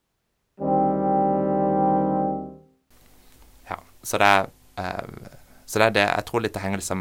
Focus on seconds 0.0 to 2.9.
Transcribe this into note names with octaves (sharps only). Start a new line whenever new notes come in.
D2 D#3 G3 C4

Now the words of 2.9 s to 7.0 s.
Ja, så det er eh, så det er det, jeg tror litt det henger sammen